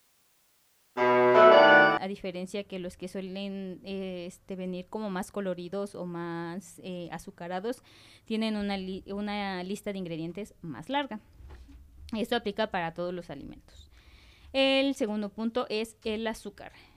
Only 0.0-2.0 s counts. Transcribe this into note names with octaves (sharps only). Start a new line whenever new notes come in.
B2
B2 F#3 A3 E5 F#5
A2 D#3 D5 F#5